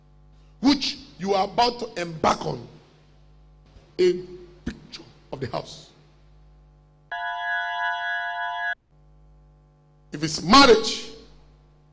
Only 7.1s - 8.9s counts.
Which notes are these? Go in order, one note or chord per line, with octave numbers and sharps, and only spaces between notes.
F5 A5 B5 F#6 G#6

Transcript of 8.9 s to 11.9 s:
If it's marriage,